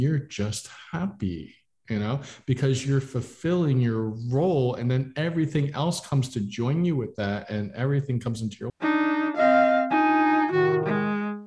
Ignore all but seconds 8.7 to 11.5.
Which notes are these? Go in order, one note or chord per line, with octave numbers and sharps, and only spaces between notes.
D4 D#4
C4 D#5 F5
D4 D#4 F4 G#5
A2 C3 D#3 F#4
G#3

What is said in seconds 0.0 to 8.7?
You're just happy, you know, because you're fulfilling your role. And then everything else comes to join you with that, and everything comes into your